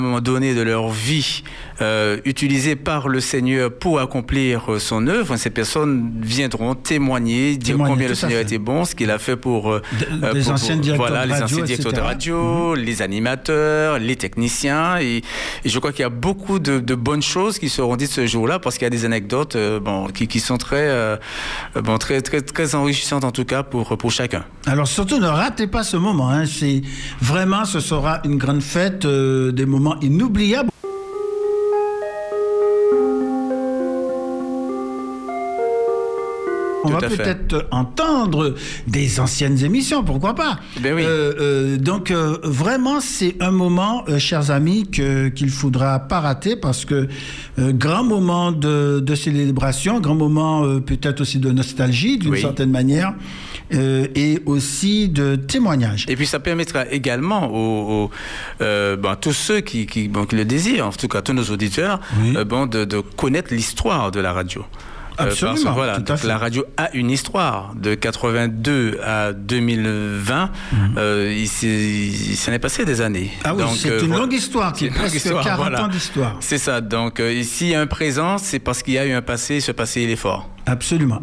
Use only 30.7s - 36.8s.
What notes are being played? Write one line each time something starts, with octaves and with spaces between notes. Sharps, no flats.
G4
G#4
G#4
G#5
D#5
G#4
G#4
C4
C4
C5
F4
C4
C4
G4
G4
F5
A#4
G4
G4
F4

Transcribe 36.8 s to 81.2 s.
On va peut-être entendre des anciennes émissions, pourquoi pas. Ben oui. donc vraiment, c'est un moment, euh, chers amis, qu'il faudra pas rater parce que euh, grand moment de, de, célébration, grand moment euh, peut-être aussi de nostalgie d'une certaine manière et aussi de témoignage. Et puis ça permettra également aux, bon, tous ceux qui, qui, bon, qui, le désirent, en tout cas tous nos auditeurs, bon, de, de connaître l'histoire de la radio. Euh, Absolument. voilà, la radio a une histoire de 82 à 2020. Mhm. Euh, il, s'en est passé des années. Ah oui, c'est euh, une longue histoire, qui est presque 40 ans d'histoire. C'est ça. Donc ici, il y a un présent, c'est parce qu'il y a eu un passé. Ce passé, il est fort. Absolument.